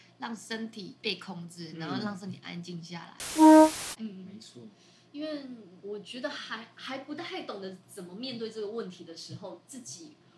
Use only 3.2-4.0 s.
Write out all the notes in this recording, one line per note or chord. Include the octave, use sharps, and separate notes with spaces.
D#4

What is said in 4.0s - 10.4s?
嗯，没错，因为我觉得还还不太懂得怎么面对这个问题的时候，自己